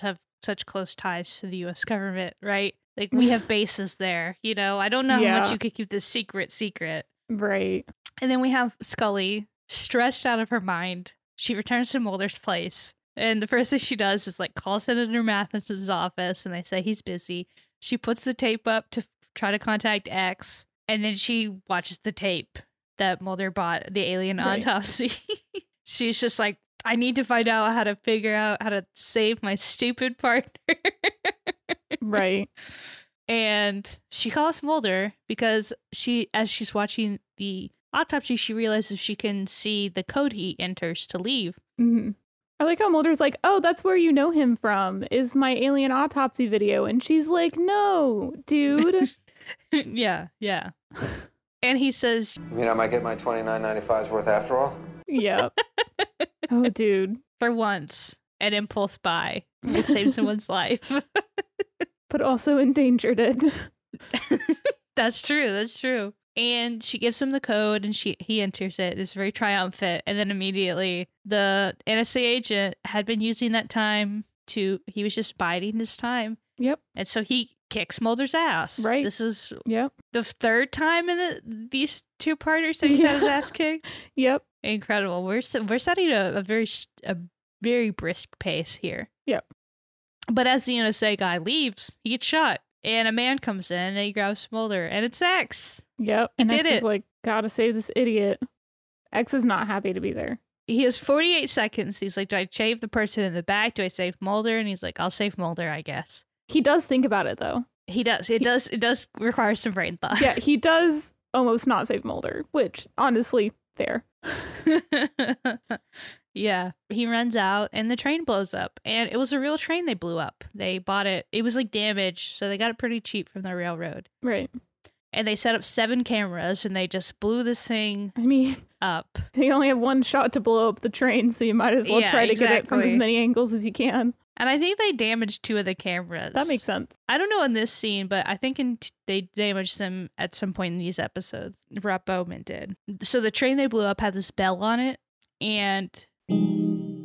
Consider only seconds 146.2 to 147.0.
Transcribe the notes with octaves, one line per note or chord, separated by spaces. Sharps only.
C#3 F3 G3 G#3 D#4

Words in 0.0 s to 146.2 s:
have such close ties to the US government, right? Like we have bases there, you know. I don't know how much you could keep this secret secret. Right. And then we have Scully stressed out of her mind. She returns to Mulder's place. And the first thing she does is like call Senator Matheson's office and they say he's busy. She puts the tape up to try to contact X and then she watches the tape that Mulder bought, the alien Right. autopsy. She's just like, I need to find out how to figure out how to save my stupid partner. Right. and she calls Mulder because she, as she's watching the autopsy, she realizes she can see the code he enters to leave. hmm I like how Mulder's like, oh, that's where you know him from, is my alien autopsy video. And she's like, no, dude. yeah, yeah. And he says, You mean I might get my twenty nine ninety five's worth after all? yep. Oh, dude. for once, an impulse buy will save someone's life. But also endangered it. that's true. That's true. And she gives him the code, and she he enters it. It's very triumphant, and then immediately the NSA agent had been using that time to. He was just biding his time, Yep. and so he kicks Mulder's ass. Right. This is Yep. the third time in the, these two parters that he's had his Yeah. ass kicked. Yep. Incredible. We're we're setting a, a very a very brisk pace here. Yep. But as the NSA guy leaves, he gets shot, and a man comes in and he grabs Mulder, and it's X. Yep. And did X is like, gotta save this idiot. X is not happy to be there. He has 48 seconds. He's like, "Do I save the person in the back? Do I save Mulder?" And he's like, "I'll save Mulder, I guess." He does think about it though. He does. It does. It does require some brain thought. Yeah, he does almost not save Mulder, which honestly, fair. yeah. He runs out and the train blows up. And it was a real train they blew up. They bought it. It was like damaged, so they got it pretty cheap from the railroad. Right. And they set up seven cameras and they just blew this thing I mean, up. you only have one shot to blow up the train, so you might as well Yeah, try to get it from as many angles as you can. And I think they damaged two of the cameras. That makes sense. I don't know in this scene, but I think in t- they damaged them at some point in these episodes. Rob Bowman did. So the train they blew up had this bell on it, and